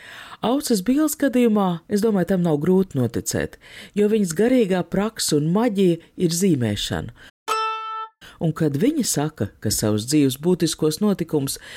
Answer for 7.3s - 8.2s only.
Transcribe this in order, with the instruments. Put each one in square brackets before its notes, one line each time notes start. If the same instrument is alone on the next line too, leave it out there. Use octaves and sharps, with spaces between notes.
[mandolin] A4 D#6 E6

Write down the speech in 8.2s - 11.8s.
un kad viņa saka, ka savus dzīves būtiskos notikumus